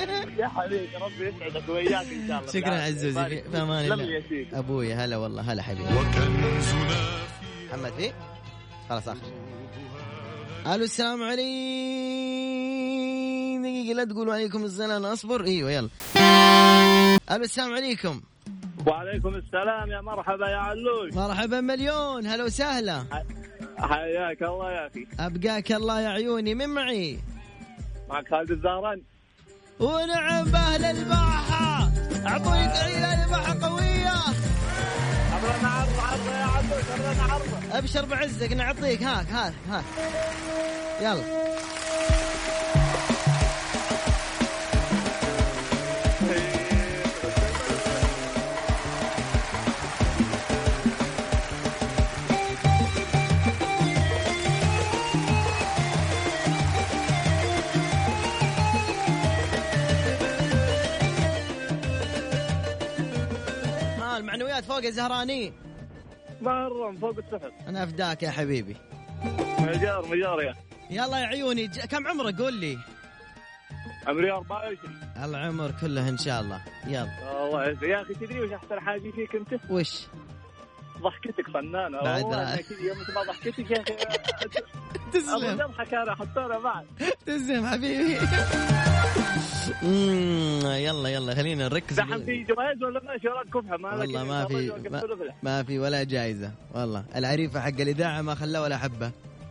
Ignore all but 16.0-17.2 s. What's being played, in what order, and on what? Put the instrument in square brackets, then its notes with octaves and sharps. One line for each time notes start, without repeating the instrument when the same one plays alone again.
[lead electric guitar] G3 G4 [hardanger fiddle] F4 C6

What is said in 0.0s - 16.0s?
يا حبيبي ربي يسعدك وإياك إن شاء الله. شكرا عزوزي في في أمان الله. أبوي هلا والله هلا حبيبي. محمد في خلاص آخر. ألو السلام عليكم دقيقة لا تقولوا عليكم السلام اصبر إيوه يلا.